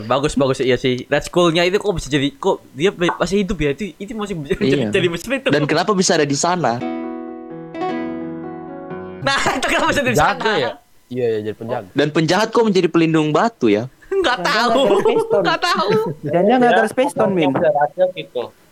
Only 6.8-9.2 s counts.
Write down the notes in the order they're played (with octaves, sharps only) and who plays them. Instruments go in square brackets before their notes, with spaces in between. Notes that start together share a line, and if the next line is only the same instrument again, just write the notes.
[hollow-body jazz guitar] B3 E4 [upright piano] F#4
[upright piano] F#4
F#4
E3
[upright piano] E3 [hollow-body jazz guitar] E4
[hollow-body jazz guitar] F#4
B3 E4
[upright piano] F#2
E3
F#4
C#4
F#2